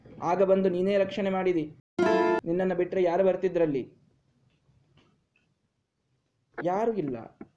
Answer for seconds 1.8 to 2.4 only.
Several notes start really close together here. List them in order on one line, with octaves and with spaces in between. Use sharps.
F4 E4 A4